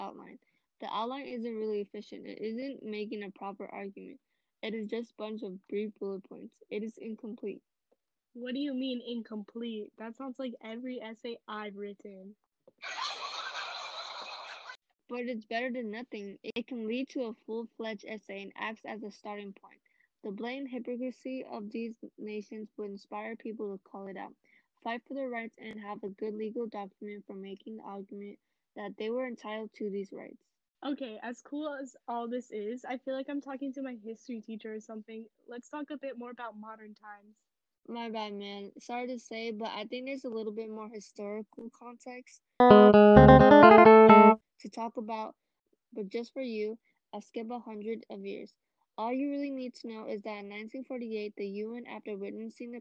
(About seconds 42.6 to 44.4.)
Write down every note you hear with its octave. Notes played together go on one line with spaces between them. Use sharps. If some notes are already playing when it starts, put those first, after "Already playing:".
Already playing: B3
G#3
G#3
D2 C4
C4
G#3 C4
D4
A3 F4
G#4
F4
A3 A4
G#3 A4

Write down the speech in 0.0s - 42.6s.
outline. The outline isn't really efficient. It isn't making a proper argument. It is just a bunch of brief bullet points. It is incomplete. What do you mean incomplete? That sounds like every essay I've written. But it's better than nothing. It can lead to a full fledged essay and acts as a starting point. The blatant hypocrisy of these nations would inspire people to call it out, fight for their rights, and have a good legal document for making the argument that they were entitled to these rights. Okay, as cool as all this is, I feel like I'm talking to my history teacher or something. Let's talk a bit more about modern times. My bad, man. Sorry to say, but I think there's a little bit more historical context